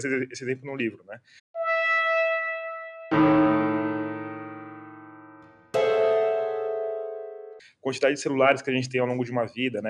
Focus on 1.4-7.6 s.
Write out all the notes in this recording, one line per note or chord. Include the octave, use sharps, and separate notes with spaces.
E5
A2 D#3
G#4 A4 C5 C#5 E5 F#5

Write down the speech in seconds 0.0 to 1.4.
esse, esse exemplo no livro, né?